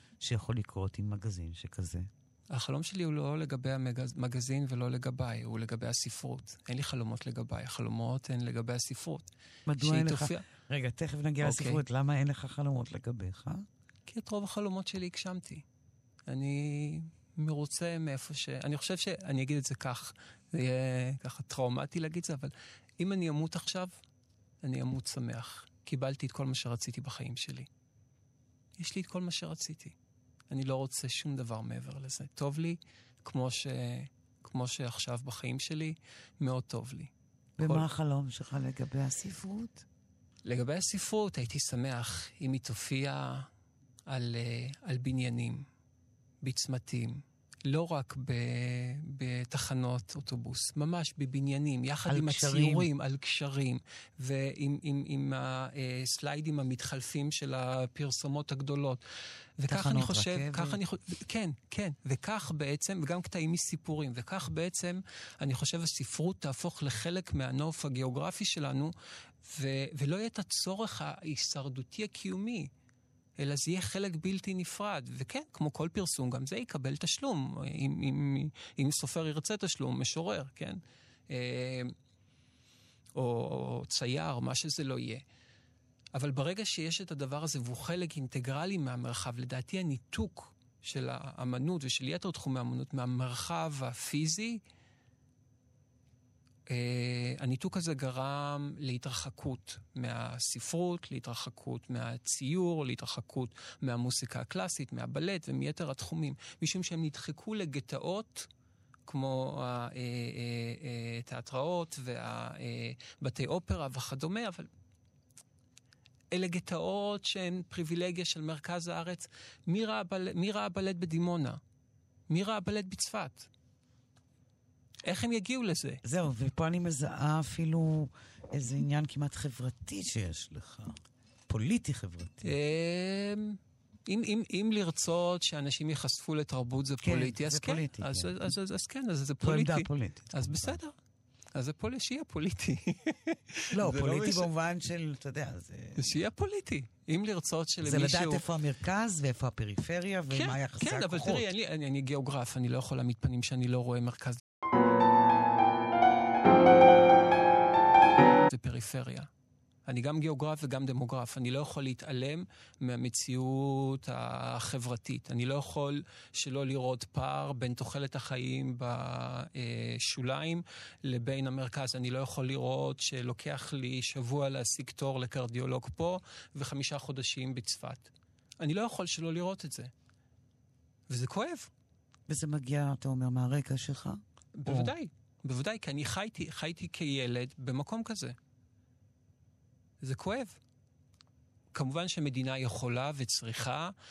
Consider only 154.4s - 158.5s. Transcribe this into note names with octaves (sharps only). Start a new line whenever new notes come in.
C6
A#2 F#3 B3 B5
A5
G#5
G5
F5
F#5
G#5
G#2 F3 A3 C4 G5
F#5
G5
F#5
G5
G#5
A5
G5
G#5
A5
D3 F#3 B3 A#5